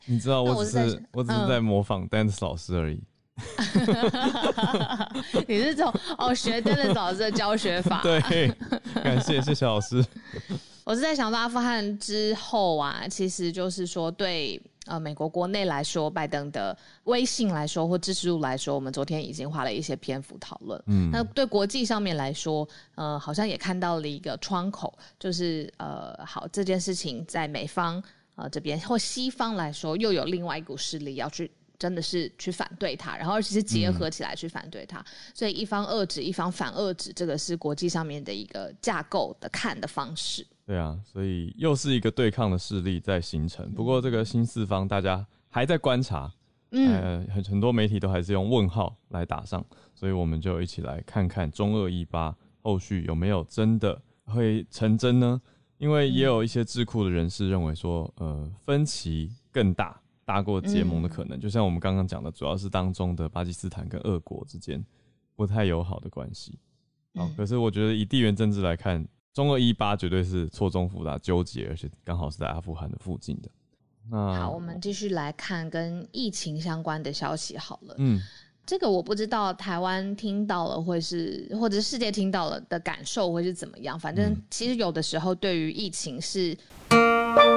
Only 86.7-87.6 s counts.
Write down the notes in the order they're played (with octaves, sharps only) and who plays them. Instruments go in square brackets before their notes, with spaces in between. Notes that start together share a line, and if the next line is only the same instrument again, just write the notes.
[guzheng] A#3
[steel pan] D5 D6